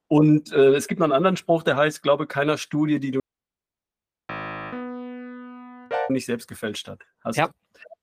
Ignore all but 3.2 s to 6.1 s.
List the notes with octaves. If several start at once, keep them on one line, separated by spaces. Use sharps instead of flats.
G#1
B3
A#4 C5 D5 F5 F#5 A5